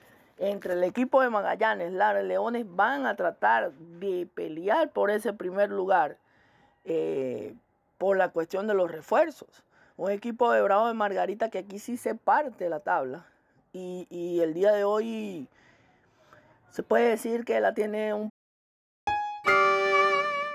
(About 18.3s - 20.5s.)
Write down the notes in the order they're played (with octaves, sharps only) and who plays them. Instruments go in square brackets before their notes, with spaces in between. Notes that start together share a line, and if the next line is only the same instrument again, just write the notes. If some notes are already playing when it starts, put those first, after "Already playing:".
[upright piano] G#5
[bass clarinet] G4 [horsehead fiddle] D5 [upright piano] D#6 F6 C7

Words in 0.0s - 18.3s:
Entre el equipo de Magallanes, Lara y Leones van a tratar de pelear por ese primer lugar. Eh, por la cuestión de los refuerzos. Un equipo de Bravo de Margarita que aquí sí se parte la tabla. Y, el día de hoy se puede decir que la tiene un